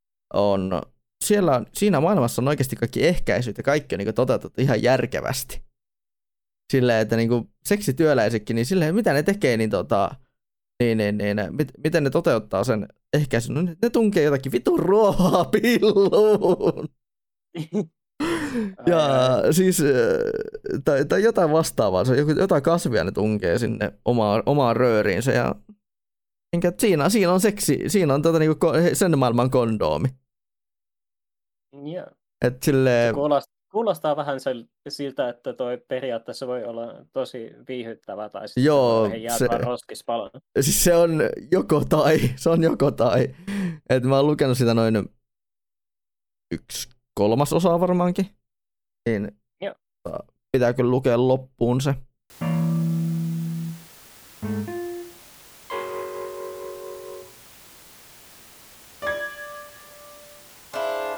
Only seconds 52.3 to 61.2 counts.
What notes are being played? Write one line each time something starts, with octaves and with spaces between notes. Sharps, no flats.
E3 A#3 C#5 D5
G#2 A3
F4
F#4 G#4 A#4 C#5 B5 C6
D5 G#6
D4 E4 G#4 C5 F5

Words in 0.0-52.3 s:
on, siellä on, siinä maailmassa on oikeasti kaikki ehkäisyt ja kaikki on niin toteutettu ihan järkevästi. Silleen, että niin kuin seksityöläisetkin, niin silleen, mitä ne tekee, niin tota, niin, niin, niin, mit, miten ne toteuttaa sen ehkäisyn? No, ne, tunkee jotakin vitun ruohaa pilluun. Ja siis, äh, tai, tai jotain vastaavaa, se on joku, jotain kasvia ne tunkee sinne omaan, omaan rööriinsä ja enkä, siinä, siinä on seksi, siinä on tota, niinku, sen maailman kondoomi. Joo. Et silleen, Kuulostaa, kuulostaa vähän sel- siltä, että toi periaatteessa voi olla tosi viihyttävä tai sitten Joo, se siis se on joko tai, se on joko tai. Et mä oon lukenut sitä noin yksi kolmas osaa varmaankin. Niin Joo. tota, pitää kyllä lukea loppuun se.